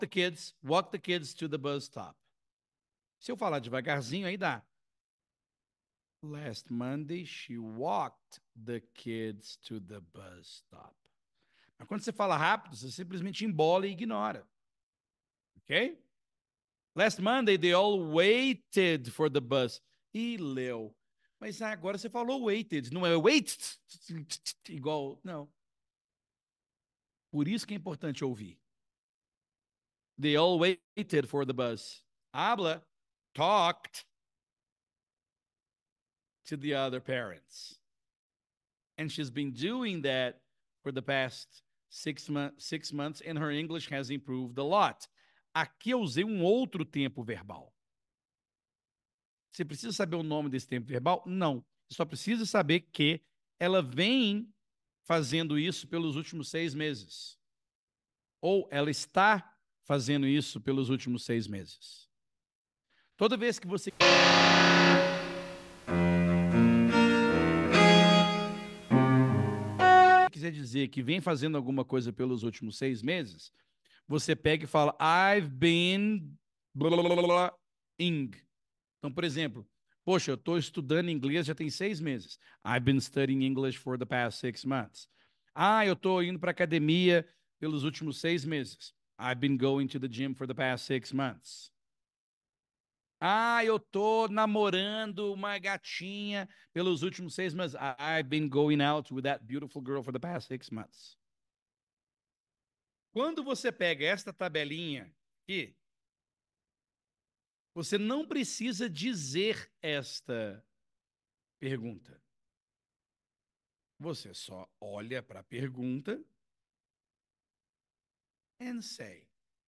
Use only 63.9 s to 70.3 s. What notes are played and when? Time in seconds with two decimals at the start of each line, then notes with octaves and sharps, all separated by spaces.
64.01 F3 C#4
65.87 F2
66.52 A#2
66.88 A#3 D4 A#4
67.26 E2
67.70 F3 G#3 G#4
68.90 C3
69.26 G#2
69.79 F#4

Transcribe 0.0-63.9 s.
the kids, walk the kids to the bus stop. Se eu falar devagarzinho, aí dá. Last Monday, she walked the kids to the bus stop. Mas quando você fala rápido, você simplesmente embola e ignora. Ok? Last Monday, they all waited for the bus. E leu. Mas agora você falou weighted, não é weight igual, não. Por isso que é importante ouvir. They all waited for the bus. Abla talked to the other parents. And she's been doing that for the past six, mo six months, and her English has improved a lot. Aqui eu usei um outro tempo verbal. Você precisa saber o nome desse tempo verbal? Não. Você só precisa saber que ela vem fazendo isso pelos últimos seis meses. Ou ela está fazendo isso pelos últimos seis meses. Toda vez que você